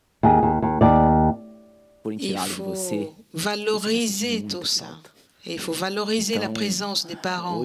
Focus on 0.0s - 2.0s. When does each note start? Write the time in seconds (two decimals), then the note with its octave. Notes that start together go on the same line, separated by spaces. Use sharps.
0.23 D#2 G#4
0.43 D#2
0.62 D#2
0.81 D#2 D5